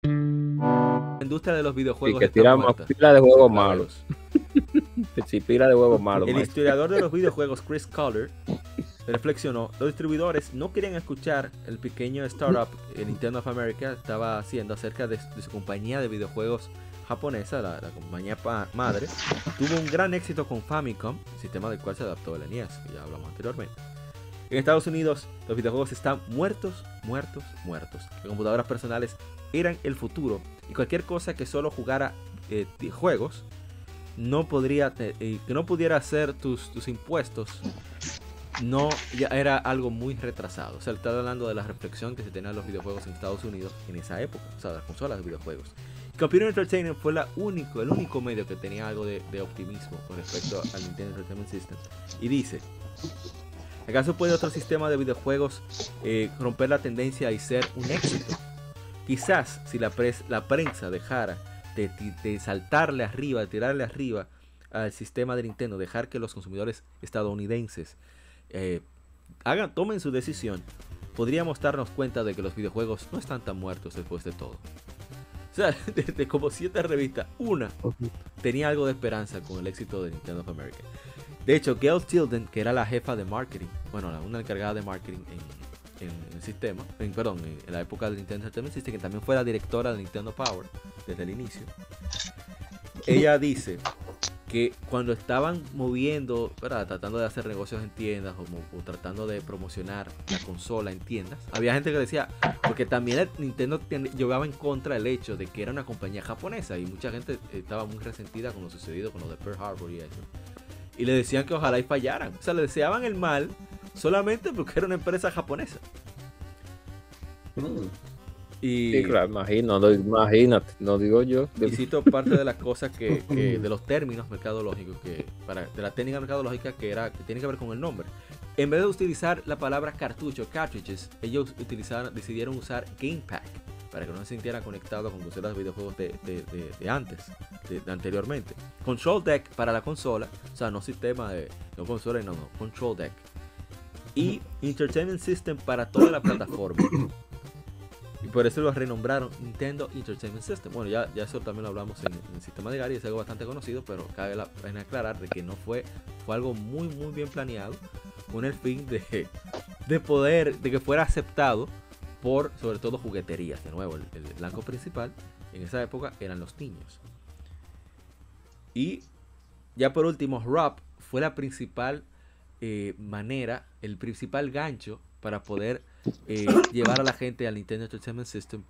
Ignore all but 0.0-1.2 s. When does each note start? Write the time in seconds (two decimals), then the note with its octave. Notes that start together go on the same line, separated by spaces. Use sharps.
0.04 D3
0.60 B2 B3 D4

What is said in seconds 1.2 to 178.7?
industria de los videojuegos y que tiramos pila de juegos malos? sí, pila de juegos malos. El historiador de los videojuegos Chris Collar reflexionó, los distribuidores no querían escuchar el pequeño startup que Nintendo of America estaba haciendo acerca de, su compañía de videojuegos japonesa, la, compañía madre. Tuvo un gran éxito con Famicom, sistema del cual se adaptó el NES, que ya hablamos anteriormente. En Estados Unidos, los videojuegos están muertos, muertos, muertos. Las computadoras personales eran el futuro y cualquier cosa que solo jugara eh, juegos no podría eh, que no pudiera hacer tus, tus, impuestos no ya era algo muy retrasado. O sea, está hablando de la reflexión que se tenía en los videojuegos en Estados Unidos en esa época, o sea, las consolas de videojuegos. Computer Entertainment fue el único medio que tenía algo de, de optimismo con respecto al Nintendo Entertainment System. Y dice, ¿acaso puede otro sistema de videojuegos eh, romper la tendencia y ser un éxito? Quizás si la, la prensa dejara de, saltarle arriba, de tirarle arriba al sistema de Nintendo, dejar que los consumidores estadounidenses eh, hagan, tomen su decisión, podríamos darnos cuenta de que los videojuegos no están tan muertos después de todo. O sea, desde como siete revistas, una tenía algo de esperanza con el éxito de Nintendo of America. De hecho, Gail Tilden, que era la jefa de marketing, bueno, una encargada de marketing en, el sistema, en, perdón, en, la época de Nintendo Entertainment System, que también fue la directora de Nintendo Power desde el inicio, ella dice que cuando estaban moviendo, tratando de hacer negocios en tiendas o, tratando de promocionar la consola en tiendas, había gente que decía, porque también Nintendo llevaba en contra el hecho de que era una compañía japonesa y mucha gente estaba muy resentida con lo sucedido con lo de Pearl Harbor y eso. Y le decían que ojalá y fallaran. O sea, le deseaban el mal solamente porque era una empresa japonesa. Mm. Y, sí, claro, imagino, no, imagínate, no digo yo. Y cito parte de las cosas que, de los términos mercadológicos, que para, de la técnica mercadológica que era que tiene que ver con el nombre. En vez de utilizar la palabra cartucho, cartridges, ellos utilizaron, decidieron usar Game Pack para que no se sintieran conectados con consolas de videojuegos de, de, antes, de, anteriormente. Control Deck para la consola, o sea, no sistema de no consola, no, no, Control Deck. Y Entertainment System para toda la plataforma. Por eso lo renombraron Nintendo Entertainment System. Bueno, ya, ya eso también lo hablamos en, el sistema de Gary, es algo bastante conocido, pero cabe la pena aclarar de que no fue, fue algo muy, muy bien planeado con el fin de, de poder, de que fuera aceptado por sobre todo jugueterías. De nuevo, el, blanco principal en esa época eran los niños. Y ya por último, Rob fue la principal eh, manera, el principal gancho para poder eh, llevar a la gente al Nintendo Entertainment System